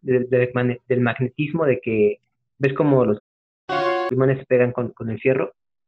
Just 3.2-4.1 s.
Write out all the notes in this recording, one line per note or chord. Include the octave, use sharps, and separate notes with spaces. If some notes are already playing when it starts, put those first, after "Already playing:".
F4 F#4 C#5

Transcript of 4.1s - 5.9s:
imanes se pegan con, el fierro,